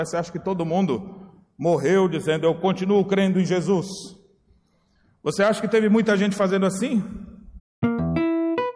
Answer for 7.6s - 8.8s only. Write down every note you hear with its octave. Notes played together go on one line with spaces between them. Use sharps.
A#3
E2
E4
B4